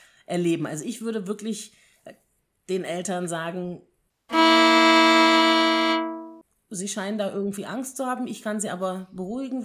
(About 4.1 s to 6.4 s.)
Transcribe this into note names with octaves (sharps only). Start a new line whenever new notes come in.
A#3 E4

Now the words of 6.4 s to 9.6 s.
Sie scheinen da irgendwie Angst zu haben. Ich kann sie aber beruhigen.